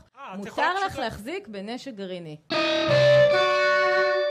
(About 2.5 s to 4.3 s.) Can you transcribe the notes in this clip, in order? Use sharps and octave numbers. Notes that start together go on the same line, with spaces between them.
E4 D#5
C2 C5 D5
F#4 D5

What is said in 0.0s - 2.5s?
아, אה, מותר לך שלה... להחזיק בנשק גרעיני.